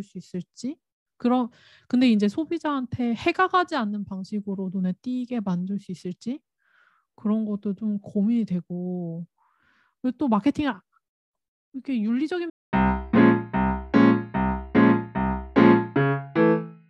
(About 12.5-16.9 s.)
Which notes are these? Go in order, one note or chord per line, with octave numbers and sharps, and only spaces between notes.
C2
A#2 F3 G#3 C#4
C2
A#2 F3 G#3 C#4
C2
A#2 F3 G#3 C#4
C2
A#2 F3 G#3 C#4
C#3
E3 A3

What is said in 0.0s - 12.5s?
수 있을지 그런 근데 이제 소비자한테 해가 가지 않는 방식으로 눈에 띄게 만들 수 있을지 그런 것도 좀 고민이 되고 그리고 또 마케팅 이렇게 윤리적인